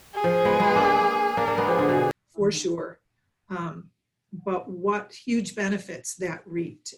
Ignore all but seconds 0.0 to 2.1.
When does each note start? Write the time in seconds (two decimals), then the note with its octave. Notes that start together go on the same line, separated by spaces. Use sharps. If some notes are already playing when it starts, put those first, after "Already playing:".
0.14 G#4
0.24 F3
0.45 G#3 B3
0.60 G#3 B3
0.76 A#3 D4
1.37 A#3 D4 A#4
1.47 A#3 D4
1.58 G#3 B3
1.68 F3 G#4
1.79 D3
1.89 B2